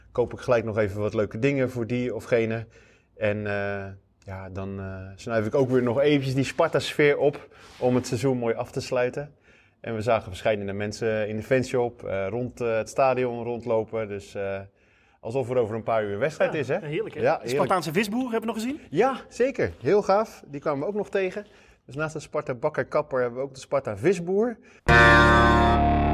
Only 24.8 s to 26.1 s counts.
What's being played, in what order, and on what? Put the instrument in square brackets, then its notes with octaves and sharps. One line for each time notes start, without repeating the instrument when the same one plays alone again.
[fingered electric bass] D1 D2 [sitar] A#2